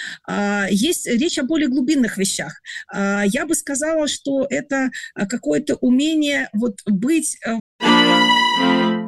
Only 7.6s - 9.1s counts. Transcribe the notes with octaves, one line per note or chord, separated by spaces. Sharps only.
F3 A#3 D4 B5
F3 A3 C4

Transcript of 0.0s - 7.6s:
А, есть речь о более глубинных вещах. А, я бы сказала, что это какое-то умение вот быть э,